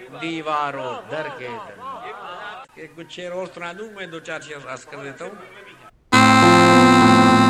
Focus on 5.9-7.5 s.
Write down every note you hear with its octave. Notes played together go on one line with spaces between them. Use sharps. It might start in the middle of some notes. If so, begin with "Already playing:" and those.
A2 C4
F3
B3
A2
A2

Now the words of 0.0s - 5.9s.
دیوار اور در کے درمیان۔ کچھ شیر اور سنا دوں، میں دو چار شیر عرض کر دیتا ہوں۔